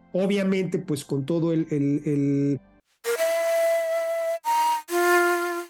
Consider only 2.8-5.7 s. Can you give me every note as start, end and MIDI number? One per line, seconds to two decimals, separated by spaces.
3.05 3.15 70
3.18 4.36 76
4.45 4.74 82
4.90 5.58 65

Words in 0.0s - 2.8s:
Obviamente, pues con todo el,